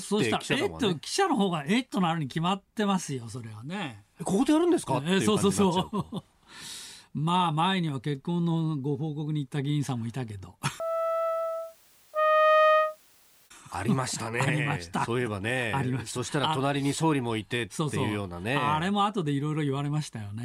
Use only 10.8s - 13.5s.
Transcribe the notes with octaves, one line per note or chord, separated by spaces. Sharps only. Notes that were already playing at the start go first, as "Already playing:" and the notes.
Already playing: E5
D#5